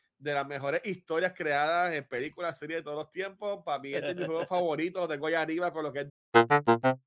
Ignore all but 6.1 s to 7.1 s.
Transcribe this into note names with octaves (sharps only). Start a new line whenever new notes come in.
A#2
D3
A#2
C3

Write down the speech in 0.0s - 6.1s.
de las mejores historias creadas en películas, series de todos los tiempos. Para mí es de mis juegos favoritos, lo tengo allá arriba con lo que es